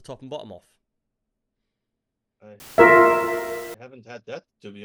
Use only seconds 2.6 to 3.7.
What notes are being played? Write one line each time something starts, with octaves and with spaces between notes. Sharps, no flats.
F4 A#4 E5